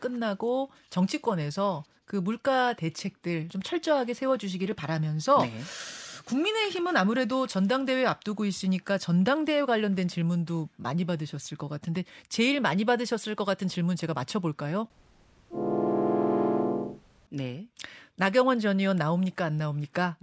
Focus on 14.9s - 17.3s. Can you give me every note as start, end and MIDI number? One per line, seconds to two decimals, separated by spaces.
15.53 16.94 47
15.53 16.94 50
15.53 16.94 56
15.53 16.94 59
15.53 16.94 64
15.53 16.94 65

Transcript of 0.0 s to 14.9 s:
끝나고 정치권에서 그 물가 대책들 좀 철저하게 세워주시기를 바라면서 네. 국민의힘은 아무래도 전당대회 앞두고 있으니까 전당대회 관련된 질문도 많이 받으셨을 것 같은데 제일 많이 받으셨을 것 같은 질문 제가 맞춰볼까요?